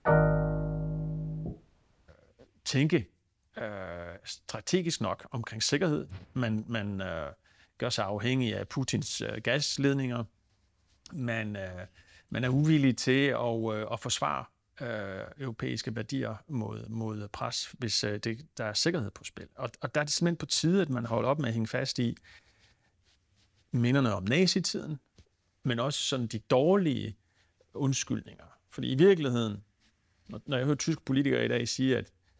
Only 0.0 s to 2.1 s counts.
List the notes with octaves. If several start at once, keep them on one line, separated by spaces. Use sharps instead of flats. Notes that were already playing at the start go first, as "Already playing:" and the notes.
G#1 A#4 D5 D#5 F#5 A5